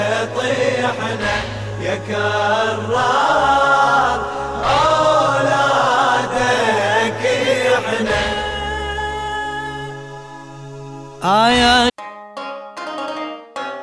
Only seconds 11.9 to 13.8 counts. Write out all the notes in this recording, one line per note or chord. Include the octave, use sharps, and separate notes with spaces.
G#3
G#3 C#4
C#3 F4
D#4
C#4
D#4
A#3
C3 C#4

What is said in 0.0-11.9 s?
طيحنا. يا كرار آيا